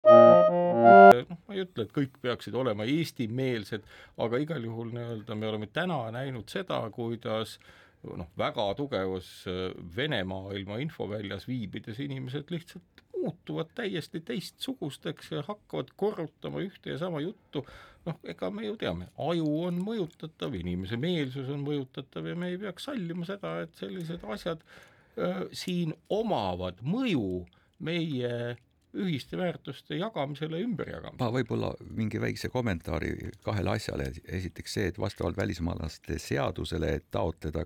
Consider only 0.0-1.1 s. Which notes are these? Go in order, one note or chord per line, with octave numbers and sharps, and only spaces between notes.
A#2 D#5
F3
F3
A#2
G3 F5